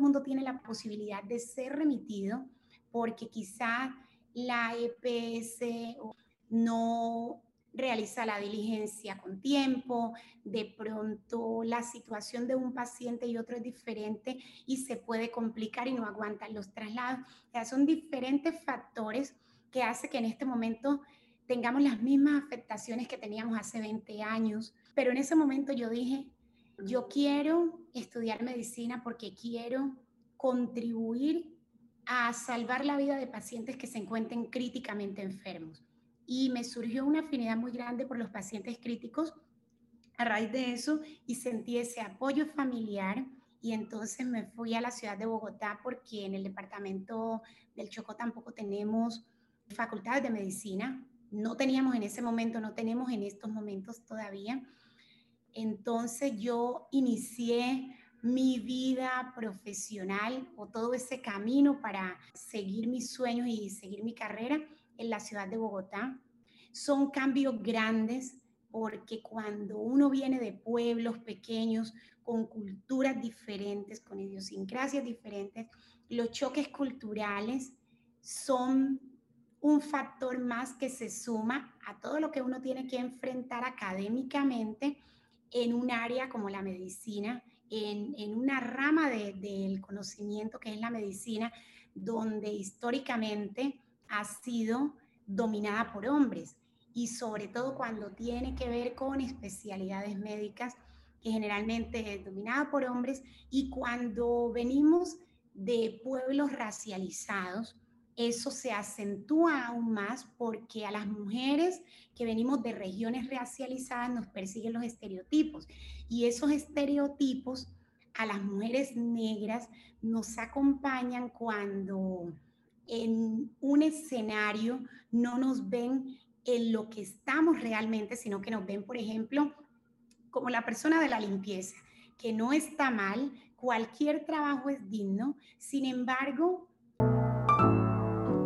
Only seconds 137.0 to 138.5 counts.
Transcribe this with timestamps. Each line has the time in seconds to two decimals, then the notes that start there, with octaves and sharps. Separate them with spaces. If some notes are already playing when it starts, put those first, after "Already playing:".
Already playing: B1 B2 A3
137.49 D6
137.59 A1 A2 F#3 E6
138.27 D3 F#3 B3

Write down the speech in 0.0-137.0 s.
mundo tiene la posibilidad de ser remitido porque quizá la EPS no realiza la diligencia con tiempo, de pronto la situación de un paciente y otro es diferente y se puede complicar y no aguantan los traslados. O sea, son diferentes factores que hace que en este momento tengamos las mismas afectaciones que teníamos hace 20 años. Pero en ese momento yo dije, yo quiero estudiar medicina porque quiero contribuir a salvar la vida de pacientes que se encuentren críticamente enfermos. Y me surgió una afinidad muy grande por los pacientes críticos a raíz de eso y sentí ese apoyo familiar y entonces me fui a la ciudad de Bogotá porque en el departamento del Chocó tampoco tenemos facultades de medicina. No teníamos en ese momento, no tenemos en estos momentos todavía. Entonces yo inicié mi vida profesional o todo ese camino para seguir mis sueños y seguir mi carrera en la ciudad de Bogotá. Son cambios grandes porque cuando uno viene de pueblos pequeños, con culturas diferentes, con idiosincrasias diferentes, los choques culturales son un factor más que se suma a todo lo que uno tiene que enfrentar académicamente en un área como la medicina en, una rama del conocimiento que es la medicina, donde históricamente ha sido dominada por hombres. Y sobre todo cuando tiene que ver con especialidades médicas que generalmente es dominada por hombres y cuando venimos de pueblos racializados, eso se acentúa aún más porque a las mujeres que venimos de regiones racializadas nos persiguen los estereotipos. Y esos estereotipos a las mujeres negras nos acompañan cuando en un escenario no nos ven en lo que estamos realmente, sino que nos ven, por ejemplo, como la persona de la limpieza, que no está mal, cualquier trabajo es digno, sin embargo,